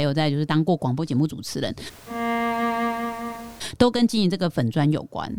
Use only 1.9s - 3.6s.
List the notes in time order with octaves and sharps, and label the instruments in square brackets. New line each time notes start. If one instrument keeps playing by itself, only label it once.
[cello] A#3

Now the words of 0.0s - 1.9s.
有有在就是当过广播节目主持人，